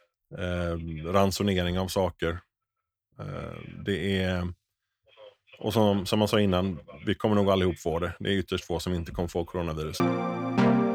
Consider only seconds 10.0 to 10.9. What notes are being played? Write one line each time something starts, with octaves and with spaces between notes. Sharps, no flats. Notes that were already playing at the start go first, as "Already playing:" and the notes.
Already playing: A#2 F3 C4 D6
C3 G3 A#3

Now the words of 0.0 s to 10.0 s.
eh, ransonering av saker. Det är... Och som, som man sa innan, vi kommer nog allihop få det. Det är ytterst få som inte kommer få coronavirus.